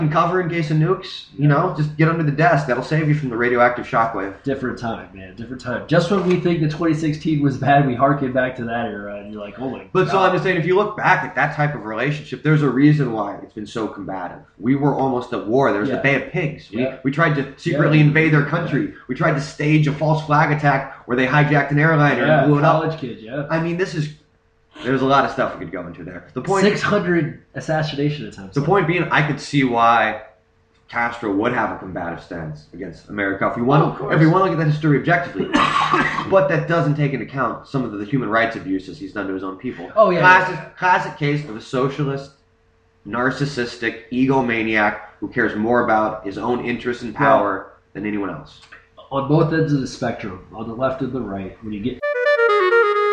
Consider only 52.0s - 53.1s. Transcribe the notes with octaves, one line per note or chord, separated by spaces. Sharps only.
D5
B4
D5
A#4
G#4
F#4
A#4
G#4
G#4